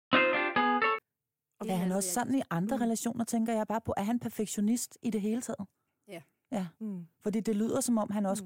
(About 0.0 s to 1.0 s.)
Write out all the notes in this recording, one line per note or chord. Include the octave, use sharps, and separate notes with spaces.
C4 D#4 F4 C5
D4 F4 G4
B3 G#4
A4 C#5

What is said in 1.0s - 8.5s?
Og er han også sådan i andre mm. relationer, tænker jeg bare på? Er han perfektionist i det hele taget? Ja. Ja, mm. fordi det lyder som om, han også mm.